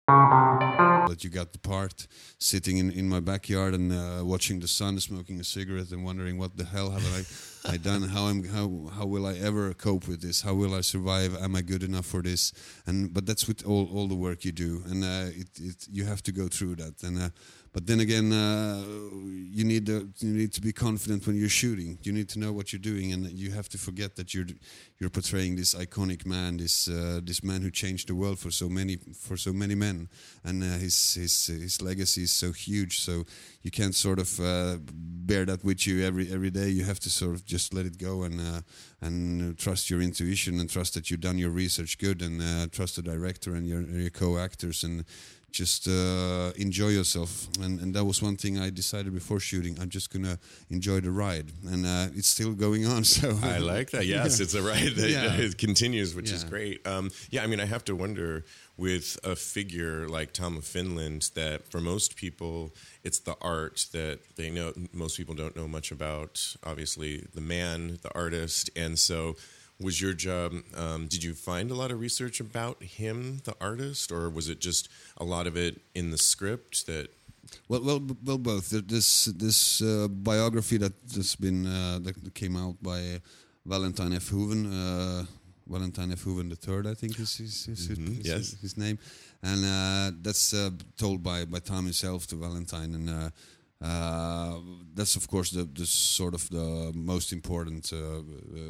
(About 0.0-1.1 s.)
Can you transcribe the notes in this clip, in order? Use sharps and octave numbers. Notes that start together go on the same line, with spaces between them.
C#3
C3
D5
F3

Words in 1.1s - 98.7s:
that you got the part, sitting in, in my backyard and uh, watching the sun, smoking a cigarette, and wondering what the hell have I I done? How am how how will I ever cope with this? How will I survive? Am I good enough for this? And but that's with all, all the work you do, and uh, it, it you have to go through that. And uh, but then again, uh, you need to, you need to be confident when you're shooting. You need to know what you're doing, and you have to forget that you're you're portraying this iconic man, this uh, this man who changed the world for so many for so many men, and uh, his his his legacy is so huge. So you can't sort of uh, bear that with you every every day. You have to sort of just let it go and uh, and trust your intuition and trust that you've done your research good and uh, trust the director and your, your co-actors and just uh, enjoy yourself. And, and that was one thing I decided before shooting. I'm just gonna enjoy the ride, and uh, it's still going on. So I like that. Yes, Yeah. it's a ride that Yeah. it continues, which is great. Um, yeah, I mean, I have to wonder with a figure like Tom of Finland that for most people, it's the art that they know. Most people don't know much about. Obviously, the man, the artist, and so. Was your job? Um, did you find a lot of research about him, the artist, or was it just a lot of it in the script that Well, well, well, both. This this uh, biography that has been uh, that came out by uh, Valentine F. Hooven, uh, Valentine F. Hooven III, I think is his his, his, Mhm, his, yes. his name, and uh, that's uh, told by by Tom himself to Valentine, and uh, that's of course the, the sort of the most important uh, uh,